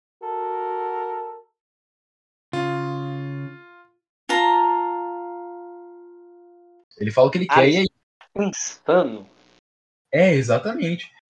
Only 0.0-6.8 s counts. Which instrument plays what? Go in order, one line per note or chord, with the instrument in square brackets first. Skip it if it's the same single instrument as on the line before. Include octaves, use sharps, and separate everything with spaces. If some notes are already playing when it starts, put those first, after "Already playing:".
[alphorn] F#4 [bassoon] A4 [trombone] A#4
[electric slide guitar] C#3 [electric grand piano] F4
[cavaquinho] F4 A5 A#5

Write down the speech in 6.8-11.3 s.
Ele fala o que ele Ai, quer e aí. Insano. É, exatamente.